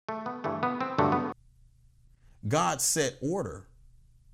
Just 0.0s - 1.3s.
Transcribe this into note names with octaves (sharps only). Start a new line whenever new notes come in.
A3
B3
G2 E3 A3
B3
C4
G2 D3 F#3 A3
B3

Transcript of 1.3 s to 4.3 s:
God set order.